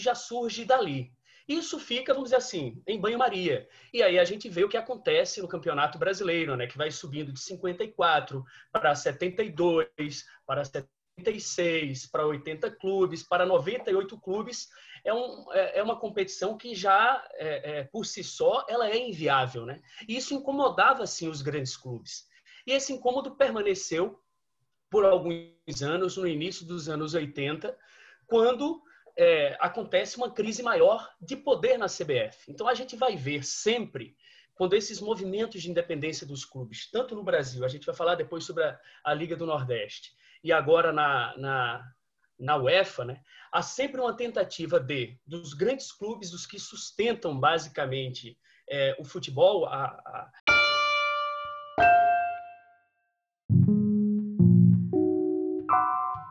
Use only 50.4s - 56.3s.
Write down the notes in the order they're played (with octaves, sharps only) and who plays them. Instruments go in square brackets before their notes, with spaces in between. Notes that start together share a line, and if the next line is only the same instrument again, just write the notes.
[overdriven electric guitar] D5 [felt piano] F6
[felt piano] F5 G6 E7
[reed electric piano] G#2 C3 F3
G#3
G2 A#2 F3
D#4 F#4
F#5 B5 C6 D6 E6